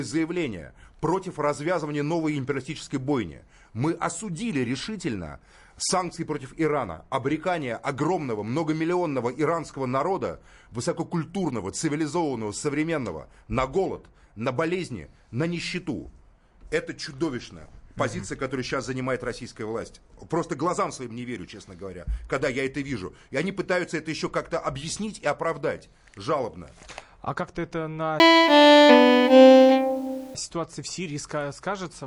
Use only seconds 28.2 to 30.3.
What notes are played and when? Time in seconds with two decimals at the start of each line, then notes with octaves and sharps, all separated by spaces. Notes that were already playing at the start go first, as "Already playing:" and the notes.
Already playing: E4
28.50 D4
28.90 B3
29.30 C4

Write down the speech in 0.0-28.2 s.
заявление против развязывания новой империалистической бойни. Мы осудили решительно санкции против Ирана, обрекание огромного, многомиллионного иранского народа, высококультурного, цивилизованного, современного, на голод, на болезни, на нищету. Это чудовищно. Позиция, которую сейчас занимает российская власть. Просто глазам своим не верю, честно говоря, когда я это вижу. И они пытаются это еще как-то объяснить и оправдать жалобно. А как-то это на